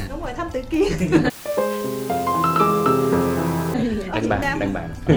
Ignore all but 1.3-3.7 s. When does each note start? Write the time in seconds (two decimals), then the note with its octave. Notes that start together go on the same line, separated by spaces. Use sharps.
1.46 D5
1.57 G#3 C5
1.84 C3
2.09 F2 F5
2.27 C6
2.34 E3
2.44 E6
2.56 E6
2.60 G#3 D6
2.86 C3 E6
3.12 F2
3.38 E3